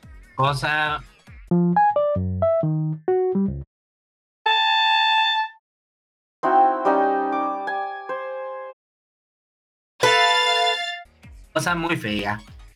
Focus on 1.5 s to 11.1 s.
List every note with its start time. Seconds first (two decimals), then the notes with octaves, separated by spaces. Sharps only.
1.51 F3
1.76 G#5
1.96 D5
2.16 F#2
2.42 E5
2.63 D#3
3.08 F#4
3.35 G3
3.48 C#2
4.46 A5
6.43 C4 D#4 E4 F#4
6.85 G3 C#4 D#4
7.32 D6
7.67 G#5
8.09 C5
10.03 A4 B4 F5 A6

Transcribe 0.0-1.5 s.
cosa.